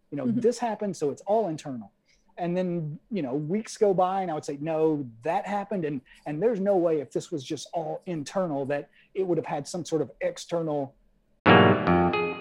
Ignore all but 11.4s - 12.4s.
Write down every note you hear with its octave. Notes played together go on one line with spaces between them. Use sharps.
G#2 B2 E3 F#3 G3 A#3
F2
G#4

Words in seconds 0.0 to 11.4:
You know, mm-hmm. this happened, so it's all internal and then you know weeks go by and i would say no that happened and and there's no way if this was just all internal that it would have had some sort of external